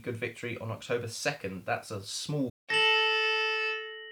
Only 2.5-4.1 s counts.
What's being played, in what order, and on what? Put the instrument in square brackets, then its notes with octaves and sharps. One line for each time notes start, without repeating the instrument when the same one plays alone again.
[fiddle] A4 [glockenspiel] A#6 F#7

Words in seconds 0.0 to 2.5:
good victory on October 2nd. That's a small